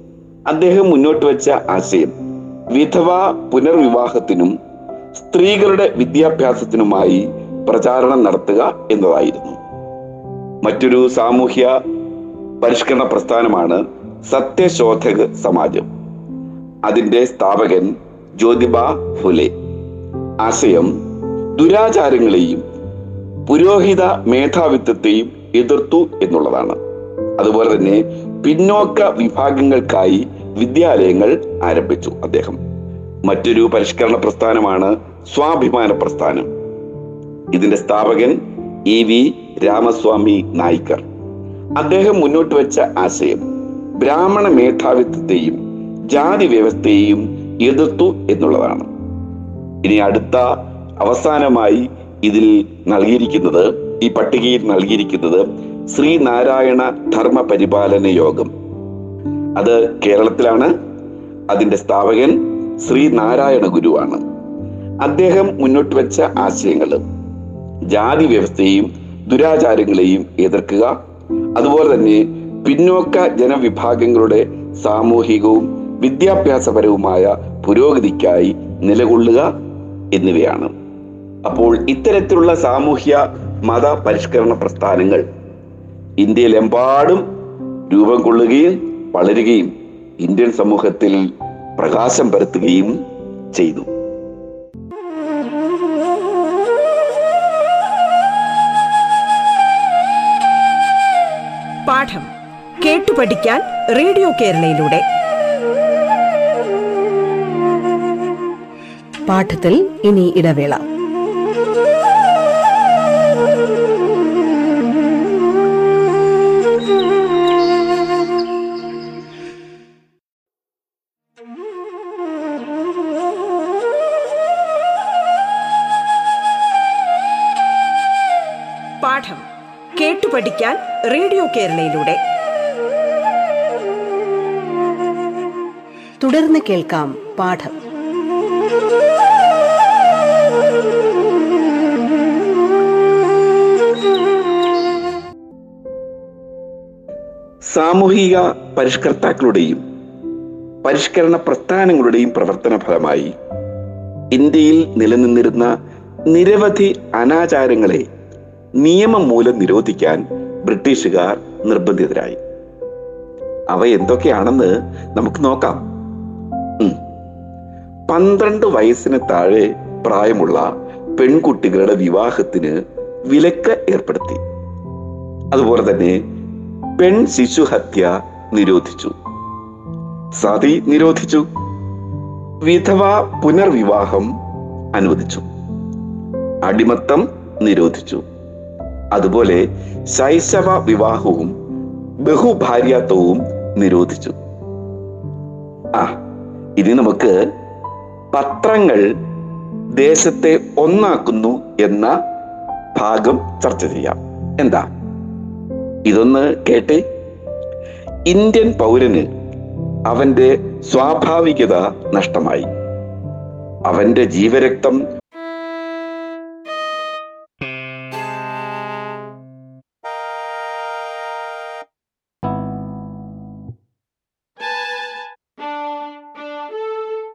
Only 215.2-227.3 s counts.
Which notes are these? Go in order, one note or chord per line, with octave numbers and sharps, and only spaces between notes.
E4
D#5
C3
G#3 G4 G#4 A5
A#4 D#5 F5 G5 A#5
G#1 B3 E4
B4 G#5 A5
D4
D4
A4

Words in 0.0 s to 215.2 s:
അദ്ദേഹം മുന്നോട്ട് വെച്ച ആശയം വിധവ പുനർവിവാഹത്തിനും സ്ത്രീകളുടെ വിദ്യാഭ്യാസത്തിനുമായി പ്രചാരണം നടത്തുക എന്നതായിരുന്നു. മറ്റൊരു സാമൂഹ്യ പരിഷ്കരണ പ്രസ്ഥാനമാണ് സത്യശോധക സമാജം. അതിന്റെ സ്ഥാപകൻ ജ്യോതിബ ഫുലെ. ആശയം ദുരാചാരങ്ങളെയും പുരോഹിത മേധാവിത്വത്തെയും എതിർത്തു എന്നുള്ളതാണ്. അതുപോലെ തന്നെ പിന്നോക്ക വിഭാഗങ്ങൾക്കായി വിദ്യാലയങ്ങൾ ആരംഭിച്ചു അദ്ദേഹം. മറ്റൊരു പരിഷ്കരണ പ്രസ്ഥാനമാണ് സ്വാഭിമാന പ്രസ്ഥാനം. ഇതിന്റെ സ്ഥാപകൻ ഇ വി രാമസ്വാമി നായിക്കർ. അദ്ദേഹം മുന്നോട്ട് വെച്ച ആശയം ബ്രാഹ്മണ മേധാവിത്വത്തെയും ജാതി വ്യവസ്ഥയെയും എതിർത്തു എന്നുള്ളതാണ്. ഇനി അടുത്ത അവസാനമായി ഇതിൽ നൽകിയിരിക്കുന്നത് ഈ പട്ടികയിൽ നൽകിയിരിക്കുന്നത് ശ്രീനാരായണ ധർമ്മ പരിപാലന യോഗം. അത് കേരളത്തിലാണ്. അതിന്റെ സ്ഥാപകൻ ശ്രീനാരായണ ഗുരുവാണ്. അദ്ദേഹം മുന്നോട്ട് വെച്ച ആശയങ്ങൾ ജാതി വ്യവസ്ഥയെയും ദുരാചാരങ്ങളെയും എതിർക്കുക. അതുപോലെ തന്നെ പിന്നോക്ക ജനവിഭാഗങ്ങളുടെ സാമൂഹികവും വിദ്യാഭ്യാസപരവുമായ പുരോഗതിക്കായി നിലകൊള്ളുക എന്നിവയാണ്. അപ്പോൾ ഇത്തരത്തിലുള്ള സാമൂഹ്യ മത പരിഷ്കരണ പ്രസ്ഥാനങ്ങൾ ഇന്ത്യയിലെമ്പാടും രൂപം കൊള്ളുകയും വളരുകയും ഇന്ത്യൻ സമൂഹത്തിൽ പ്രകാശം പരത്തുകയും ചെയ്തു. പാഠം കേട്ടു പഠിക്കാൻ റേഡിയോ കേരളയിലൂടെ. പാഠത്തിൽ ഇനി ഇടവേള. റേഡിയോ കേരളയിലൂടെ. തുടർന്ന് കേൾക്കാം പാഠം. സാമൂഹിക പരിഷ്കർത്താക്കളുടെയും പരിഷ്കരണ പ്രസ്ഥാനങ്ങളുടെയും പ്രവർത്തന ഫലമായി ഇന്ത്യയിൽ നിലനിന്നിരുന്ന നിരവധി അനാചാരങ്ങളെ നിയമം മൂലം നിരോധിക്കാൻ ബ്രിട്ടീഷുകാർ നിർബന്ധിതരായി. അവ എന്തൊക്കെയാണെന്ന് നമുക്ക് നോക്കാം. പന്ത്രണ്ട് വയസ്സിന് താഴെ പ്രായമുള്ള പെൺകുട്ടികളുടെ വിവാഹത്തിന് വിലക്ക് ഏർപ്പെടുത്തി. അതുപോലെ തന്നെ പെൺ ശിശു ഹത്യ നിരോധിച്ചു. സതി നിരോധിച്ചു. വിധവ പുനർവിവാഹം അനുവദിച്ചു. അടിമത്തം നിരോധിച്ചു. അതുപോലെ ശൈശവ വിവാഹവും ബഹുഭാര്യാത്വവും നിരോധിച്ചു. ആ ഇനി നമുക്ക് പത്രങ്ങൾ ദേശത്തെ ഒന്നാക്കുന്നു എന്ന ഭാഗം ചർച്ച ചെയ്യാം. എന്താ? ഇതൊന്ന് കേട്ടെ. ഇന്ത്യൻ പൗരന് അവന്റെ സ്വാഭാവികത നഷ്ടമായി. അവന്റെ ജീവരക്തം